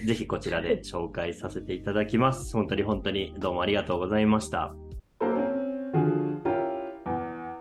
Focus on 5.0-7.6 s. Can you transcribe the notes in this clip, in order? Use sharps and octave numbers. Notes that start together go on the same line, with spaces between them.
F#3 A#3 E4 A4 C5
C4 C#4
D3 F3 F4 F#4 G#4
C#4 E4 F4 G4 A#4
E2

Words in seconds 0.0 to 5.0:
ぜひこちらで 紹介させていただきます。本当に本当にどうもありがとうございました。